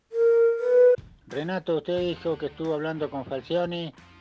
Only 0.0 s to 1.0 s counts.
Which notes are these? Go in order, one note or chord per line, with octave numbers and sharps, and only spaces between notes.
A#4
B4